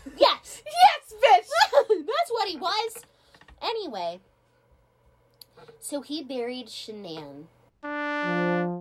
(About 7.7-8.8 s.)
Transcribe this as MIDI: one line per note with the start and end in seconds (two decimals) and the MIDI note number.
7.85 8.65 62
8.24 8.75 53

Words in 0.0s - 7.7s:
Yes. yes, bitch. That's what he was. Anyway, so he buried Shanann,